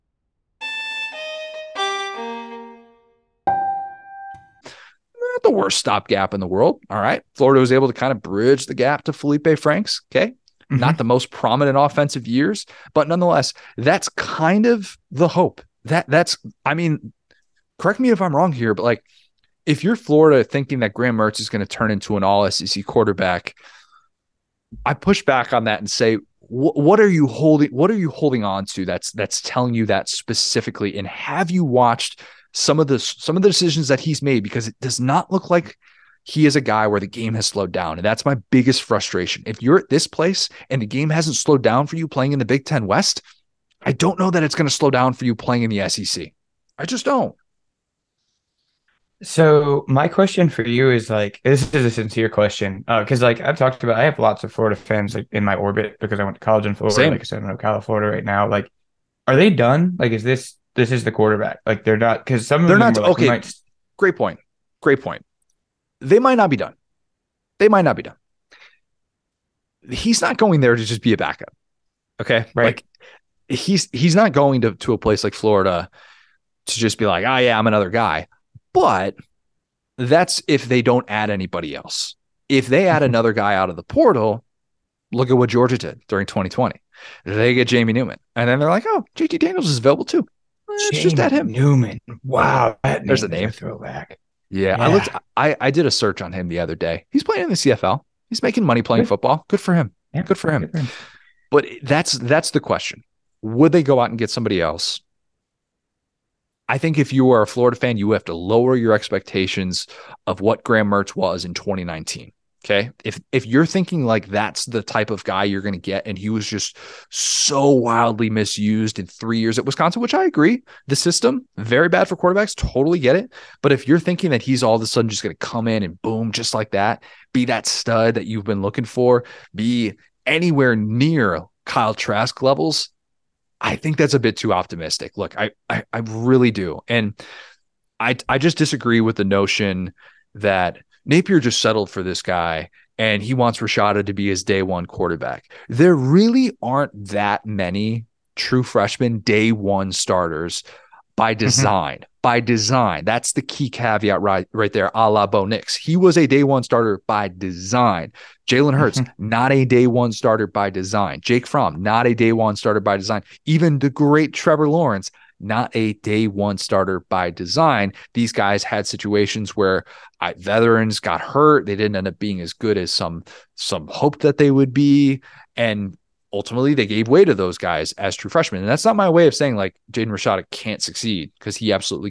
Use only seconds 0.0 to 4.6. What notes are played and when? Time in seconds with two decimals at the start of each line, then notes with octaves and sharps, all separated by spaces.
0.61 A5
1.14 D#5
1.75 G4 D6
2.14 A#3
3.47 G5